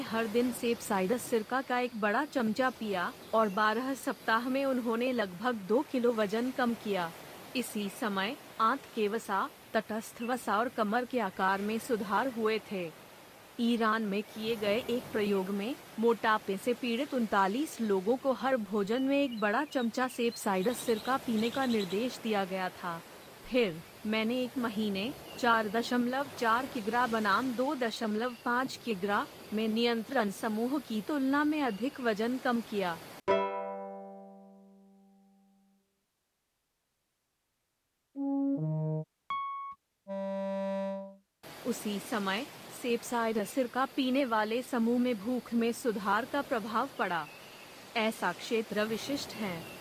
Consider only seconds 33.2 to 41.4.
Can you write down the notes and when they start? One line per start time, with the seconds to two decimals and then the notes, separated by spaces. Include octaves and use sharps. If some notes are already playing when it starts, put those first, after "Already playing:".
33.28 G3 B4 E5
38.16 C#4
38.57 D#3
39.30 C#6
40.09 G3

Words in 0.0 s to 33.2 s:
हर दिन सेब साइडर सिरका का एक बड़ा चमचा पिया और 12 सप्ताह में उन्होंने लगभग दो किलो वज़न कम किया। इसी समय आंत के वसा, तटस्थ वसा और कमर के आकार में सुधार हुए थे। ईरान में किए गए एक प्रयोग में मोटापे से पीड़ित उनतालीस लोगों को हर भोजन में एक बड़ा चमचा सेब साइडस सिरका पीने का निर्देश दिया गया था। फिर मैंने एक महीने चार दशमलव चार किग्रा बनाम दो दशमलव पाँच किग्रा में नियंत्रण समूह की तुलना में अधिक वज़न कम किया।